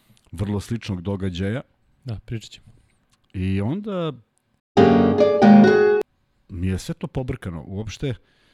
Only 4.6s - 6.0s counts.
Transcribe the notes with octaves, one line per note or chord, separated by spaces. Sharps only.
F#2 D3 A#3 G4 G#4
G#4 D5
D#2 B2 G#3 A#3 G5
F#4 G#4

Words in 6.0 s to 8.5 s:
mi je sve to pobrkano. Uopšte,